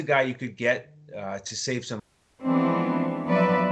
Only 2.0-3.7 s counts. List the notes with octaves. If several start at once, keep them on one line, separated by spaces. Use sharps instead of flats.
E3 F3 G#3 B3 C4 D4
F3 F#3 B3 B4 D5 E5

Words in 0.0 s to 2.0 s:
a guy you could get uh, to save some